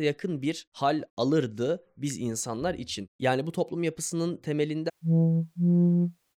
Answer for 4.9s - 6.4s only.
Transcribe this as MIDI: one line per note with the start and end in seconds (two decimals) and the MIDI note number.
5.03 5.39 52
5.57 6.04 53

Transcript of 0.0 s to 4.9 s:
yakın bir hal alırdı biz insanlar için. Yani bu toplum yapısının temelinde